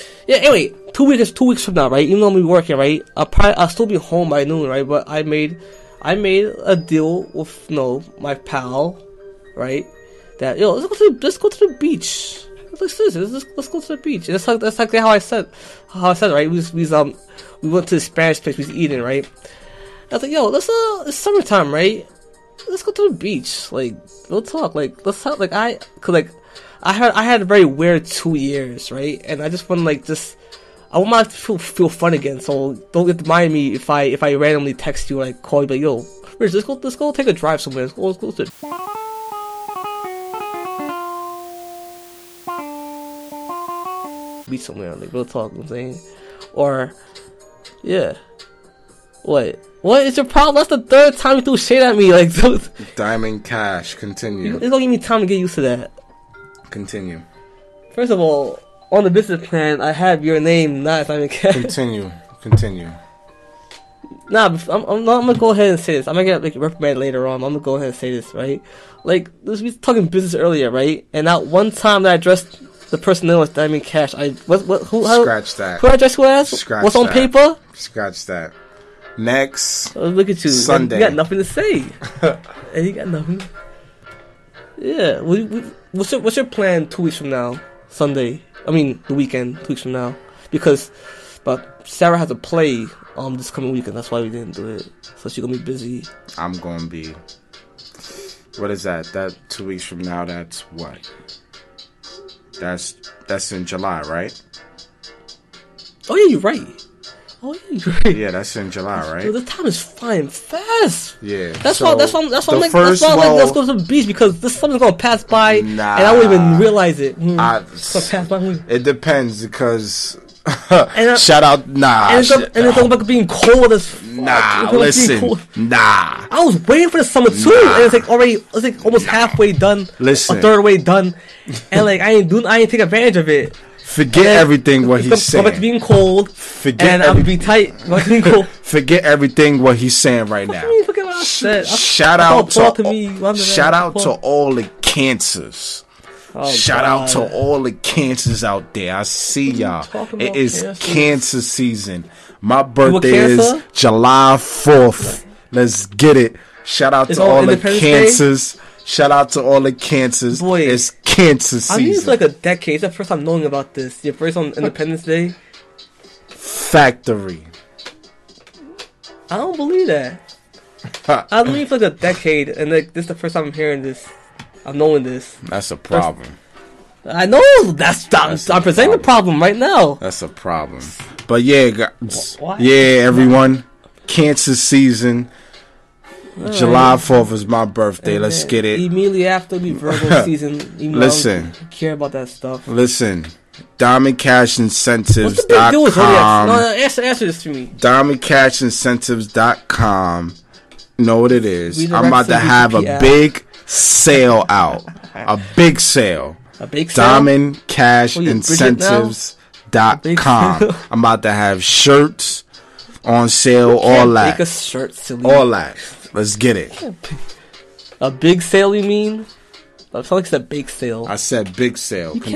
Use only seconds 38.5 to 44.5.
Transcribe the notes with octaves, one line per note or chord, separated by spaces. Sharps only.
D4
F4
F#4
G#4
A4
G#4
G#4
F#4
G#4
F#4
A4
G#4
F4
F#4
D4
F4
F4
D4
D4
F4
F4
F#4
D4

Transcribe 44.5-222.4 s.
beach somewhere, like we'll talk. You know what I'm saying, or yeah, what what is your problem? That's the third time you threw shade at me. Like Diamond Cash, continue, It's gonna give me time to get used to that. continue, First of all, on the business plan, I have your name, not Simon Cash. continue, continue. Nah, I'm, I'm, not, I'm gonna go ahead and say this. I'm gonna get like reprimanded later on. I'm gonna go ahead and say this, right? Like, this, we was talking business earlier, right? And that one time that I addressed the personnel as Diamond Cash, I what what who how, Scratch that. who I addressed who as? Scratch What's on that. paper? Scratch that. Next, Oh, look at you. Sunday. You got nothing to say. and you got nothing. Yeah. What's your What's your plan two weeks from now? Sunday. I mean, the weekend. Two weeks from now. Because, but Sarah has a play um this coming weekend. That's why we didn't do it. So she's gonna be busy. I'm gonna be. What is that? That two weeks from now. That's what? That's that's in July, right? Oh yeah, you're right. Oh yeah. Yeah, that's in July, right? the time is flying fast. Yeah. That's so why. That's why. That's why. I'm like. That's first why I'm like. Let's go to the beach because this summer's gonna pass by, Nah. and I won't even realize it. Hmm. I- it's gonna pass by. It depends because. I- shout out, nah, And it's, sh- and it's gonna being cold as fuck. nah. It's gonna be Listen, cold. nah. I was waiting for the summer too, Nah. and it's like already, it's like almost halfway done, Listen. a third way done, and like I ain't doing, I ain't take advantage of it. Forget And everything what he's gonna go back to saying. being cold, Forget and I'm every- be tight. Go back to being cold. Forget everything what he's saying right now. I mean, forget what I said. I- Shout I out to, to me, all- shout out to all the cancers. Oh, Shout out to all the cancers out there. I see y'all. It is cancers? cancer season. My birthday is? July 4th. Let's get it. Shout out It's to on all the Independence Day? cancers. Shout out to all the cancers. Boy. it's cancer I mean, it's like a decade. It's the first time knowing about this. Your first on Independence Day. Factory. I don't believe that. I believe for like a decade, and like this is the first time I'm hearing this. I'm knowing this. That's a problem. I know that's, I'm, That's I'm presenting the problem right now. That's a problem. But yeah, guys, yeah, everyone. Cancer season. July 4th is my birthday. Let's get it. Immediately after we Virgo season. Though Listen. care about that stuff. Listen, Diamond Cash big deal with? No, no, answer, answer this to me. Diamond Cash Incentives.com. Know what it is. I'm about to have a big sale out. A big sale. A big sale? Diamond Cash What, you Bridget now? Incentives dot com. I'm about to have shirts on sale, all Can't that. Make a shirt, silly. All that. Let's get it. A big sale, you mean? It sounds like it's a bake sale. I said big sale. you can't.